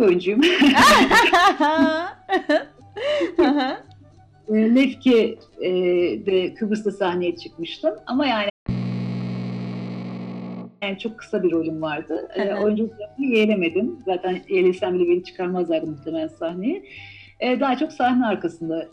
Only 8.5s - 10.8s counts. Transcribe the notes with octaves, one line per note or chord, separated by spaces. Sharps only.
B2 F#3 A#3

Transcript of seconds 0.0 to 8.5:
oyuncuyum. Lefke'de e, Kıbrıs'ta sahneye çıkmıştım. Ama yani,